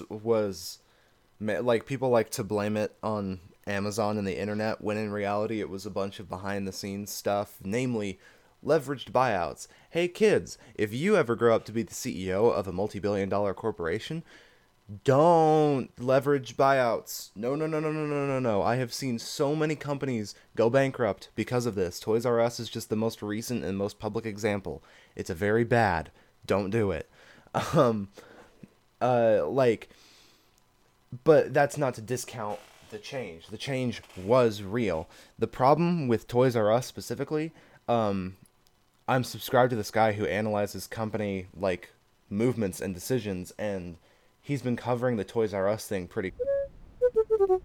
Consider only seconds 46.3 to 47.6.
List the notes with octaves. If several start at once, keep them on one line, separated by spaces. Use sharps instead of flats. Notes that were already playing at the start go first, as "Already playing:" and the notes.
B4
C#5
B4
A4
A4
G4
F#4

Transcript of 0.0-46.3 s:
was like people like to blame it on Amazon and the internet when in reality it was a bunch of behind the scenes stuff, namely leveraged buyouts. Hey kids, if you ever grow up to be the CEO of a multi-billion dollar corporation, don't leverage buyouts. No, no, no, no, no, no, no, no. I have seen so many companies go bankrupt because of this. Toys R Us is just the most recent and most public example. It's a very bad. Don't do it. Um, uh, like, but that's not to discount the change. The change was real. The problem with Toys R Us specifically, um, I'm subscribed to this guy who analyzes company like movements and decisions, and he's been covering the Toys R Us thing pretty